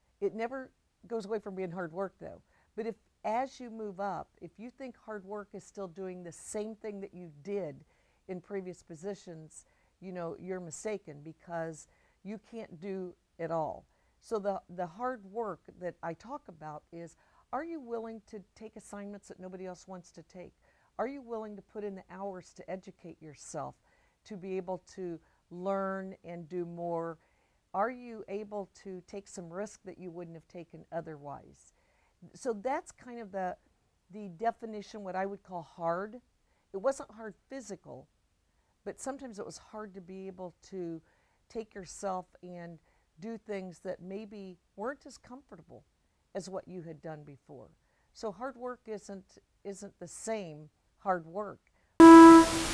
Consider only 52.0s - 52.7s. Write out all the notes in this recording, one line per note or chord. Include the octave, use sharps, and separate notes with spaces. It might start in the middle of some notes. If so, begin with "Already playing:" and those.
Already playing: E4